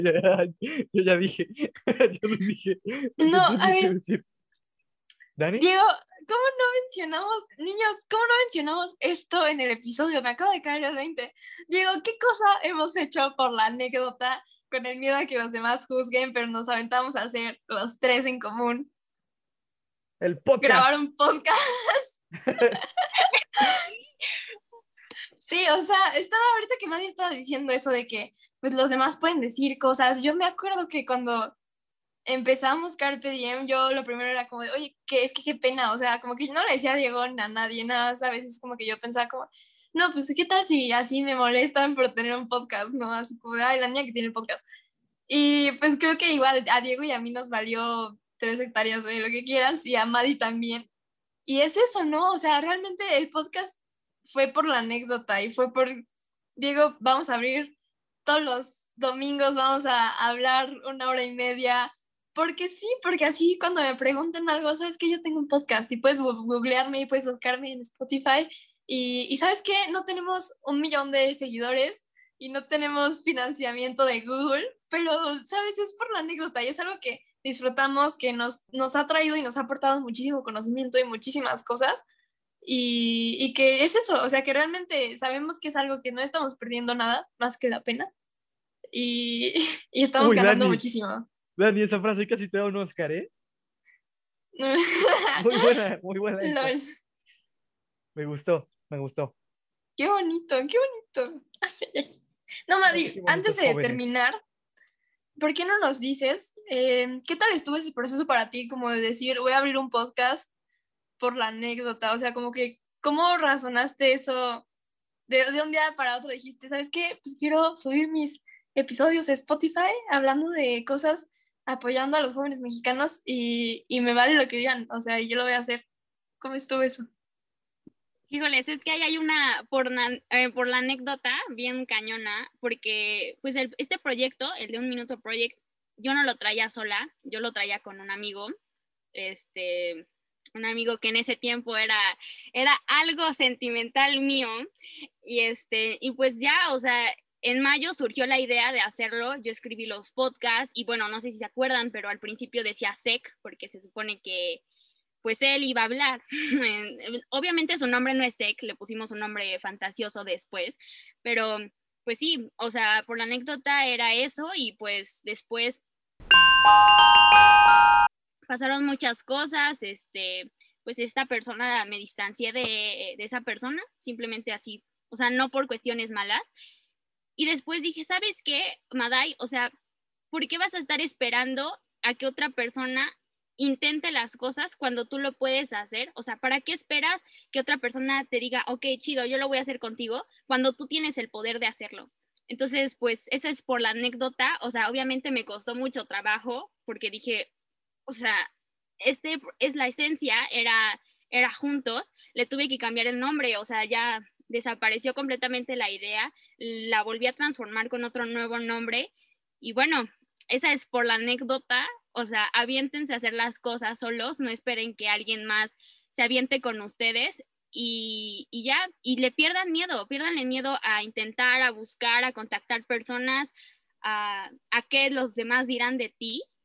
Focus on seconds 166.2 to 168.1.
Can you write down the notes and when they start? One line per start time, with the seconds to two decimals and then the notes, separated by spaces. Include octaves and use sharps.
166.31 C6 G6 F7
166.65 G#5 C6 D#6
166.88 F7
166.98 A#5 D#6 G6 G7
167.15 F7
167.32 G#5 D#6 G6 D#7
167.66 A#5 F6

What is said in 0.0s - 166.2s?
yo ya dije. yo dije. No, a ver. ¿Dani? Diego, ¿cómo no mencionamos, niños, cómo no mencionamos esto en el episodio? Me acabo de caer el 20. Diego, ¿qué cosa hemos hecho por la anécdota con el miedo a que los demás juzguen, pero nos aventamos a hacer los tres en común? El podcast. Grabar un podcast. Sí, o sea, estaba ahorita que nadie estaba diciendo eso de que pues los demás pueden decir cosas. Yo me acuerdo que cuando empezamos Carpe Diem, yo lo primero era como de, oye, que es que qué pena, o sea, como que yo no le decía a Diego a nadie, nada, a veces como que yo pensaba como, no, pues qué tal si así me molestan por tener un podcast, ¿no? Así como de, ay, la niña que tiene el podcast. Y pues creo que igual a Diego y a mí nos valió tres hectáreas de lo que quieras y a Madi también. Y es eso, ¿no? O sea, realmente el podcast fue por la anécdota y fue por, Diego, vamos a abrir todos los domingos, vamos a hablar una hora y media, porque sí, porque así cuando me pregunten algo, sabes que yo tengo un podcast y puedes googlearme y puedes buscarme en Spotify. Y, y sabes que no tenemos un millón de seguidores y no tenemos financiamiento de Google, pero sabes, es por la anécdota y es algo que disfrutamos, que nos, nos ha traído y nos ha aportado muchísimo conocimiento y muchísimas cosas y, y, que es eso, o sea, que realmente sabemos que es algo que no estamos perdiendo nada más que la pena y, y estamos ganando muchísimo. Dani, esa frase casi te da un Oscar, ¿eh? muy buena, muy buena. Me gustó, me gustó. Qué bonito, qué bonito. No, Madi, antes de terminar, ¿por qué no nos dices eh, qué tal estuvo ese proceso para ti? Como de decir, voy a abrir un podcast por la anécdota, o sea, como que, ¿cómo razonaste eso? De, de un día para otro dijiste, ¿sabes qué? Pues quiero subir mis episodios a Spotify hablando de cosas apoyando a los jóvenes mexicanos y, y me vale lo que digan, o sea, yo lo voy a hacer. ¿Cómo estuvo eso? Híjoles, es que ahí hay una, por, eh, por la anécdota bien cañona, porque pues este proyecto, el de Un Minuto Project, yo no lo traía sola, yo lo traía con un amigo, este, un amigo que en ese tiempo era, era algo sentimental mío y este, y pues ya, o sea, en mayo surgió la idea de hacerlo, yo escribí los podcasts y bueno, no sé si se acuerdan, pero al principio decía SEC porque se supone que pues él iba a hablar. Obviamente su nombre no es SEC, le pusimos un nombre fantasioso después, pero pues sí, o sea, por la anécdota era eso y pues después